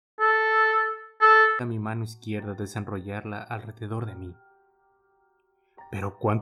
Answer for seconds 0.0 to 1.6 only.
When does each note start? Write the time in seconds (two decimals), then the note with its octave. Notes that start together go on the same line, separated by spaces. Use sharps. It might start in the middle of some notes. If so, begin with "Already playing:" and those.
0.20 A4
1.21 A4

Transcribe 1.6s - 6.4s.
a mi mano izquierda desenrollarla alrededor de mí. Pero cuán